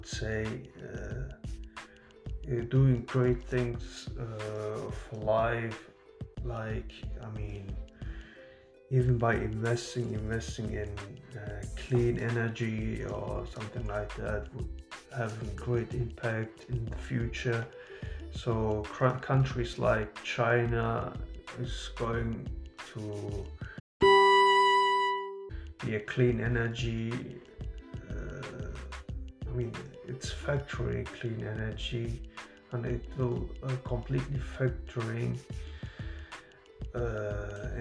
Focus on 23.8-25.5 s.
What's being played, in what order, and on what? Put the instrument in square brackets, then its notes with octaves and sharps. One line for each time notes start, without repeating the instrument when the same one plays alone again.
[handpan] G4 [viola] B5